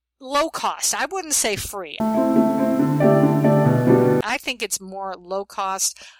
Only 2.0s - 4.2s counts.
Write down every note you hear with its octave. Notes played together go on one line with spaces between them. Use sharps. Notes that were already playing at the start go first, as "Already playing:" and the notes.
Already playing: A3
C4 E4
A3
C4 E4
D3
A3 E4 G4 D5
D3
A3 E4 G4 D5
B2
G3 B3 D4 F#4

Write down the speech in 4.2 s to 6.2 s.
I think it's more low cost